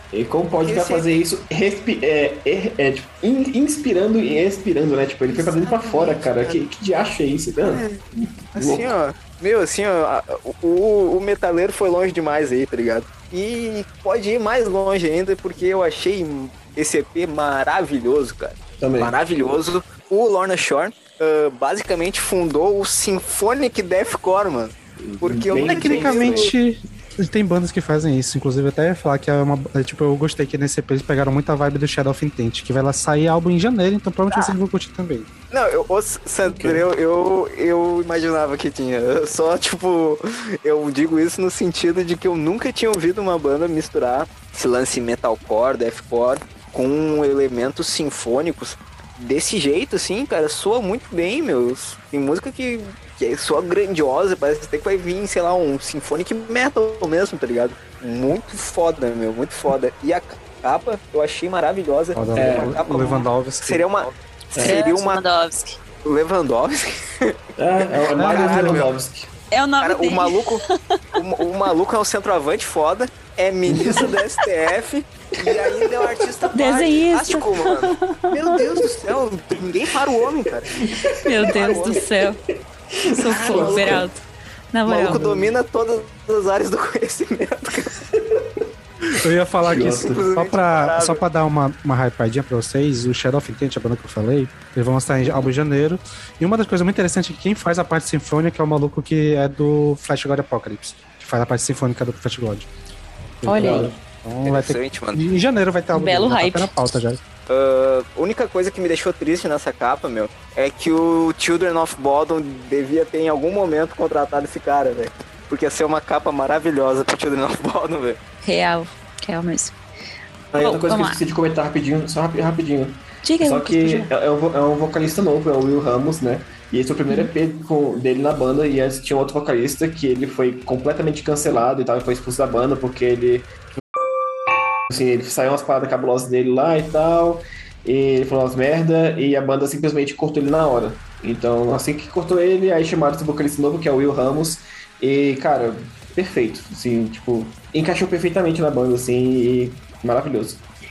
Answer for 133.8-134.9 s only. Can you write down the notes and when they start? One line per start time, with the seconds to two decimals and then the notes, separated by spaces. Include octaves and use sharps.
133.94 C5 D6
134.47 G5 A5 A#5 C#6 D7